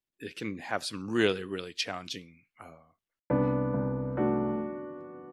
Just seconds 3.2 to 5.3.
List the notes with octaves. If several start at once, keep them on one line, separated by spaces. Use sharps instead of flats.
C2 B3 D4
C2
A3 D4 F#4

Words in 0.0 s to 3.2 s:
it can have some really really challenging uh,